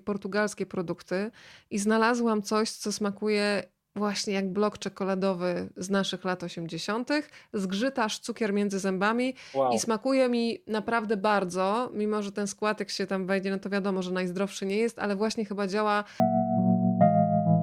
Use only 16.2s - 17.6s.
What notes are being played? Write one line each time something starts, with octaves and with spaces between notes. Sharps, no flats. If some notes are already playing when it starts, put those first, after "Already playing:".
Already playing: A#2 F#3 A#3 E5 F#5
A#2 F#3 A#3
A2 E3 G#3 D#5 F5
A2 E3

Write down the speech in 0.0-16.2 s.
portugalskie produkty i znalazłam coś, co smakuje właśnie jak blok czekoladowy z naszych lat 80., zgrzytasz cukier między zębami wow. i smakuje mi naprawdę bardzo, mimo że ten skład jak się tam wejdzie, no to wiadomo, że najzdrowszy nie jest, ale właśnie chyba działa